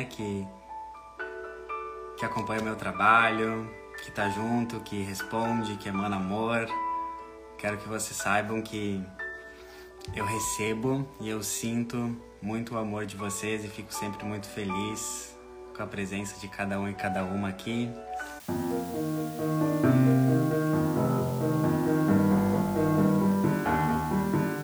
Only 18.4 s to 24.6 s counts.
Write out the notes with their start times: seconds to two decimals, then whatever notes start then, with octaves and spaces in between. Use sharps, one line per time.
18.48 F2
18.70 A#3
18.94 D#3
19.16 A#3
19.39 D#3
19.61 D4
19.83 C3
20.06 A#3
20.28 D#3
20.51 D#3
20.73 F2
20.96 F1
21.18 F1
21.41 D#3
21.64 F2
21.86 D#3
22.08 G2
22.30 G1
22.53 G1
22.76 D#3
22.98 G2
23.21 G3
23.44 D3
23.65 D#2
23.88 D#2
24.11 G3
24.33 D3